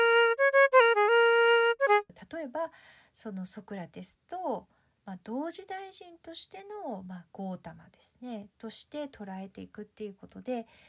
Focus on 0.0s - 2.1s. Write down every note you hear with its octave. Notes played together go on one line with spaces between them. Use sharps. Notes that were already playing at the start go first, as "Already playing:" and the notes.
Already playing: A#4
C#5
C#5
C5
A#4
G#4
A#4
C#5
G#4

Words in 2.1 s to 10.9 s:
で例えばそのソクラテスと、まあ、同時大臣としての、まあ、ゴータマですね。として捉えていくっていうことで